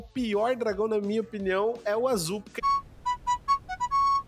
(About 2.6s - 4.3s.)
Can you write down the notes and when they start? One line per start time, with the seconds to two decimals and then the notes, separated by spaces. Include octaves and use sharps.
2.63 C#6
3.05 B5
3.27 B5
3.48 C#6
3.69 F#5
3.80 B5
3.91 C#6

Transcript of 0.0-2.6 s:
pior dragão, na minha opinião, é o azul, porque